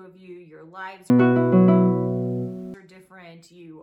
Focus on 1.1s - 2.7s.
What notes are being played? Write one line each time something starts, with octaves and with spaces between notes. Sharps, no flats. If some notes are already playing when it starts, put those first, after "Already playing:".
Already playing: B2 B3
E4 F#4
E4
F#3
E4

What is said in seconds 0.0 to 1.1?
of you. Your lives